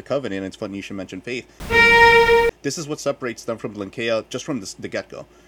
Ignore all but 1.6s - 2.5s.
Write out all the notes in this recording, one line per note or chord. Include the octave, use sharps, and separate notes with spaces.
A#4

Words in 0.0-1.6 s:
the covenant, it's funny you should mention faith.